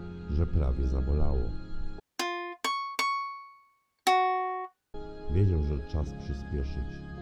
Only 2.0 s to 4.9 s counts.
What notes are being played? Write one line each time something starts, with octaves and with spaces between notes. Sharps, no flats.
F4
C#6
C#6
F#4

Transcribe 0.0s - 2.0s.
że prawie zabolało.